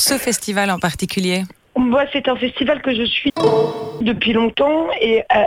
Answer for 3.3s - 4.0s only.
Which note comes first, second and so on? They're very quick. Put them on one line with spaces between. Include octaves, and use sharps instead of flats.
E4 C#5 A4 A#3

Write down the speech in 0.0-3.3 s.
ce festival en particulier? Moi, c'est un festival que je suis